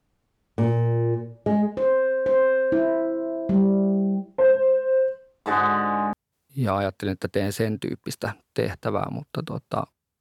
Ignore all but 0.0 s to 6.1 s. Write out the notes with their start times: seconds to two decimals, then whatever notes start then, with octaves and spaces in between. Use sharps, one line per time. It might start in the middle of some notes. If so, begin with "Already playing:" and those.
0.58 A#2
1.46 G#3
1.77 C5
2.26 C5
2.72 E4
3.49 G3
4.38 C5
5.46 G#2 D3 G#3 F#4